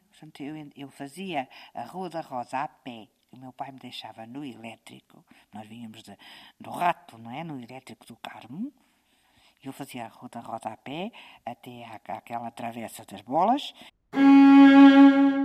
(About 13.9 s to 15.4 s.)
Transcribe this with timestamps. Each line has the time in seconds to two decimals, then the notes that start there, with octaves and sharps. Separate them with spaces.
14.14 C#4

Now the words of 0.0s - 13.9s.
Portanto, eu, eu fazia a Rua da Rosa a pé, o meu pai me deixava no elétrico, nós vínhamos de, do rato, não é? No elétrico do Carmo, eu fazia a rota, rota a pé até aquela travessa das bolas